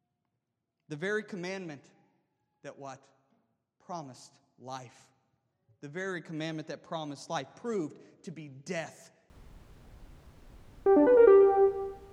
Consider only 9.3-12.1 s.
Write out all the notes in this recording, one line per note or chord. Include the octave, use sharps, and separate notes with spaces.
G4
D4
B4
A#4
G4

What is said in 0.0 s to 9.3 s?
the very commandment that what? Promised life the very commandment that promised life, proved to be death